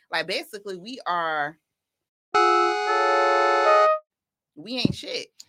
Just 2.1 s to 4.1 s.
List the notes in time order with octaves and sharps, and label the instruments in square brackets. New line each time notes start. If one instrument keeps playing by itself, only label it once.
[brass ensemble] F4 [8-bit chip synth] G#4 F#5 [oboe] E6
[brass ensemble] F4 C#5 [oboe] A4
[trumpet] D#5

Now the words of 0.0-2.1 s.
Like basically, we are,